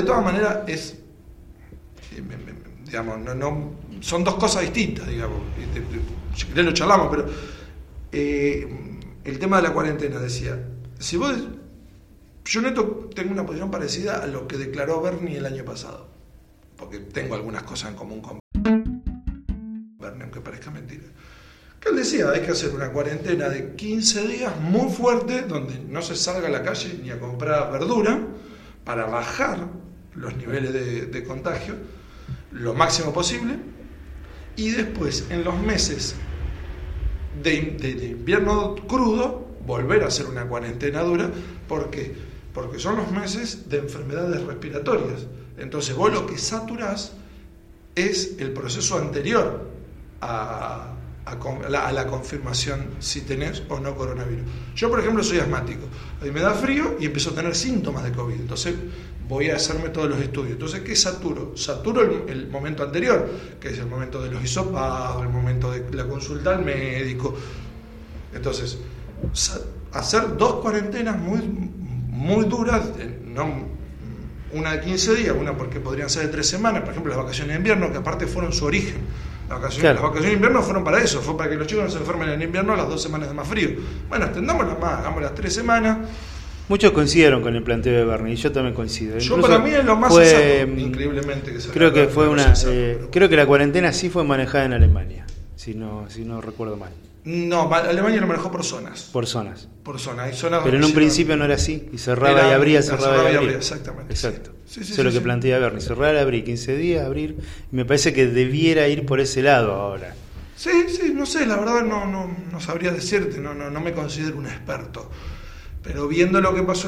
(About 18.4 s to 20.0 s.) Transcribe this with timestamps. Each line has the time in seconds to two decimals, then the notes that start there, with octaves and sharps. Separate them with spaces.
18.55 G#3
18.65 A3
18.86 B3
19.07 B3
19.27 C#4
19.49 A3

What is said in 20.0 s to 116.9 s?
Bernie, aunque parezca mentira. Que él decía, hay que hacer una cuarentena de 15 días muy fuerte, donde no se salga a la calle ni a comprar verdura, para bajar los niveles de, contagio lo máximo posible, y después, en los meses de, de- de invierno crudo, volver a hacer una cuarentena dura, porque porque son los meses de enfermedades respiratorias. Entonces vos lo que saturás es el proceso anterior a, a la, confirmación si tenés o no coronavirus. Yo, por ejemplo, soy asmático. A mí me da frío y empiezo a tener síntomas de COVID. Entonces voy a hacerme todos los estudios. Entonces, ¿qué saturo? Saturo el, el momento anterior, que es el momento de los hisopados, el momento de la consulta al médico. Entonces, hacer dos cuarentenas muy, muy duras, eh, no una de 15 días, una porque podrían ser de tres semanas, por ejemplo las vacaciones de invierno, que aparte fueron su origen. Las vacaciones, Claro. las vacaciones de invierno fueron para eso, fue para que los chicos no se enfermen en invierno a las dos semanas de más frío. Bueno, extendámoslas más, hagamos las tres semanas. Muchos coincidieron con el planteo de Bernie yo también coincido. Yo Incluso para mí es lo más fue, sensato, mm, increíblemente que se Creo que fue una. sensato, eh, pero- creo que la cuarentena sí fue manejada en Alemania, si no, si no recuerdo mal, No, ma- Alemania lo manejó por zonas. por zonas. Por zonas. Zonas Pero en un sí principio no era así, y cerraba Era- y abría, cerraba cerraba y y abría, abría. exactamente, Exacto. sí. Sí, sí, Eso es lo sí, que sí. plantea Bernie, cerrar, abrir, 15 días, abrir. Y me parece que debiera ir por ese lado ahora. Sí, sí, no sé, la verdad no, no, no sabría decirte, no, no, no me considero un experto. Pero viendo lo que pasó